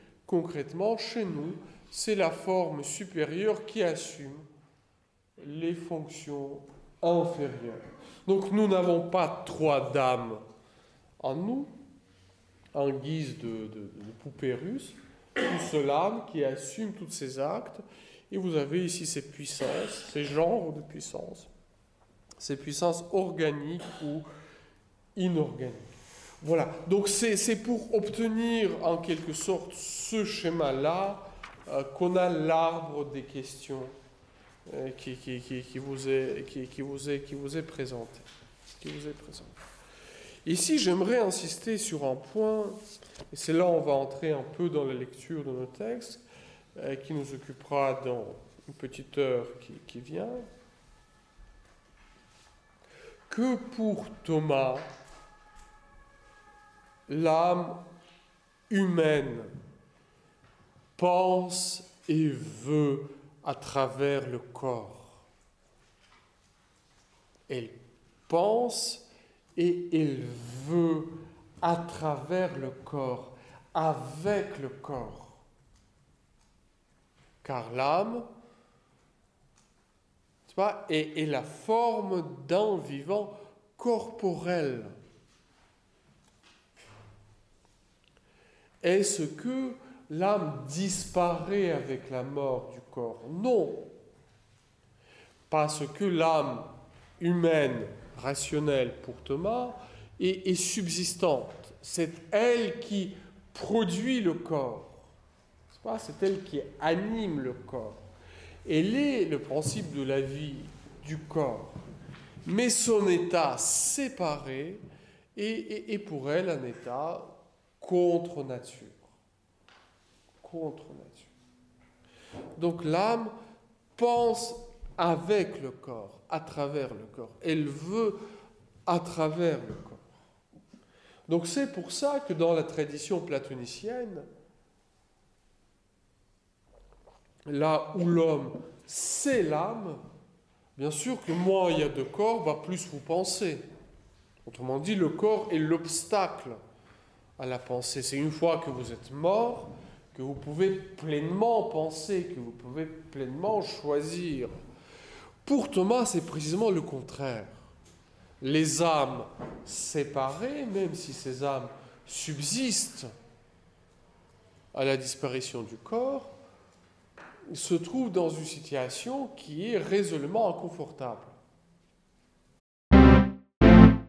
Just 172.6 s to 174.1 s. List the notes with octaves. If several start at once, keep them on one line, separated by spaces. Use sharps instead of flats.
C#2 B2 G3 C4
A1 A2 F3 A3 C4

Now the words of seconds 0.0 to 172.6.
concrètement, chez nous, c'est la forme supérieure qui assume les fonctions inférieures. Donc nous n'avons pas trois dames en nous, en guise de, de, de poupée russe, tout cela qui assume tous ces actes, et vous avez ici ces puissances, ces genres de puissances, ces puissances organiques ou inorganiques. Voilà, donc c'est pour obtenir en quelque sorte ce schéma-là euh, qu'on a l'arbre des questions euh, qui, qui, qui, vous est, qui, vous est, qui vous est présenté. Qui vous est présenté. Ici, j'aimerais insister sur un point, et c'est là où on va entrer un peu dans la lecture de nos textes, euh, qui nous occupera dans une petite heure qui, qui vient, que pour Thomas, l'âme humaine pense et veut à travers le corps. Elle pense et elle veut à travers le corps, avec le corps. Car l'âme est, la forme d'un vivant corporel. Est-ce que l'âme disparaît avec la mort du corps? Non. Parce que l'âme humaine rationnelle pour Thomas est, subsistante. C'est elle qui produit le corps. C'est elle qui anime le corps. Elle est le principe de la vie du corps. Mais son état séparé est, est pour elle un état contre nature. Contre nature. Donc l'âme pense avec le corps, à travers le corps. Elle veut à travers le corps. Donc c'est pour ça que dans la tradition platonicienne, là où l'homme c'est l'âme, bien sûr que moins il y a de corps, va plus vous penser. Autrement dit, le corps est l'obstacle à la pensée. C'est une fois que vous êtes mort que vous pouvez pleinement penser, que vous pouvez pleinement choisir. Pour Thomas, c'est précisément le contraire. Les âmes séparées, même si ces âmes subsistent à la disparition du corps, se trouvent dans une situation qui est résolument inconfortable.